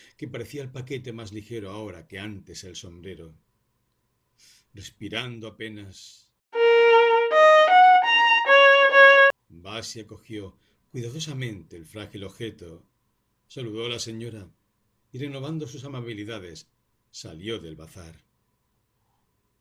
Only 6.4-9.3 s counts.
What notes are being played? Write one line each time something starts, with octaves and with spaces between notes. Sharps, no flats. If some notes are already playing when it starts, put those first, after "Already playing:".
A#4
D#5
F#5
A#5
C#5
C#5